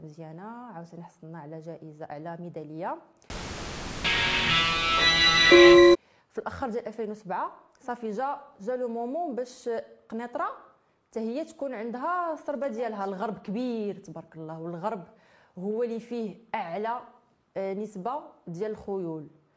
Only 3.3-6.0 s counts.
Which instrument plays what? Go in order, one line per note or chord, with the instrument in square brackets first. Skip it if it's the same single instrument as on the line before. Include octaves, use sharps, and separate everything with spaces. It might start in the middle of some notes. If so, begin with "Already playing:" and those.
[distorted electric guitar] F#3 A#3
E3
[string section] B6
[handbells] F4 C#5 D7